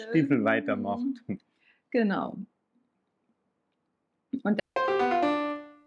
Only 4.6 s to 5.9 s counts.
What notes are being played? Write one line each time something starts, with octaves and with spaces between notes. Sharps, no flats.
C5
G4
B3
F4
D4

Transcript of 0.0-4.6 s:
Stiefel äh, weitermacht. Genau. Und